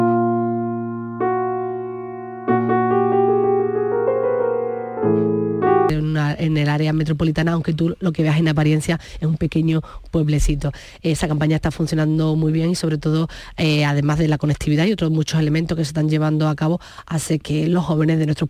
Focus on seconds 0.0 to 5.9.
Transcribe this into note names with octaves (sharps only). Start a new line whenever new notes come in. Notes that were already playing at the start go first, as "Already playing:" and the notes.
Already playing: A#2 F4
F#4
A#2 F#4
F#4
G4
G4
G#4
G4
G4
G#4
A#4
C5
B4
A#4
A4
A2 E3 G#4
F#4
G4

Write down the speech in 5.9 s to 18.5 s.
en, el área metropolitana, aunque tú lo que veas en apariencia es un pequeño pueblecito. Esa campaña está funcionando muy bien y sobre todo, eh, además de la conectividad y otros muchos elementos que se están llevando a cabo, hace que los jóvenes de nuestros